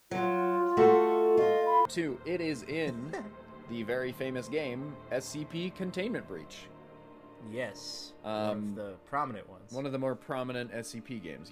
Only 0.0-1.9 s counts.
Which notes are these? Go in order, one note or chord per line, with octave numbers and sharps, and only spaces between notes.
F#3 F4
A3 F#4 A4
F4 D#5
B5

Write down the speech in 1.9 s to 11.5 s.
two, it is in the very famous game SCP Containment Breach, Yes, one Um, of the prominent ones. one of the more prominent SCP games.